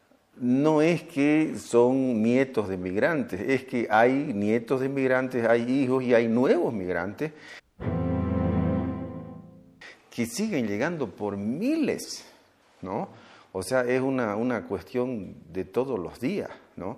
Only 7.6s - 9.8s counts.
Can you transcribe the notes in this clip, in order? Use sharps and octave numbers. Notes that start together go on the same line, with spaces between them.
F2 A2 E3 G3 B3 C4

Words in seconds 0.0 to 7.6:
no es que son nietos de migrantes, es que hay nietos de migrantes, hay hijos y hay nuevos migrantes